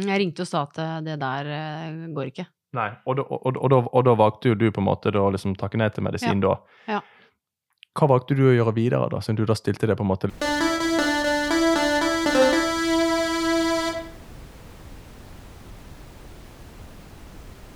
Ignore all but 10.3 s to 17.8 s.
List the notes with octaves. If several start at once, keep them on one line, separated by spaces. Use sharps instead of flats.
D4
E4
E4
D4
D4
E4
D4
E4
D4
C4
D4
E4